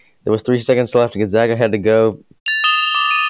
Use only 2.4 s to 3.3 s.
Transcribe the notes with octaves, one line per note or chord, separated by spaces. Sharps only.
A6 F7
D#6 E7 G7
D6
D#7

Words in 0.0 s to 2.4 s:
There was three seconds left. Gonzaga had to go.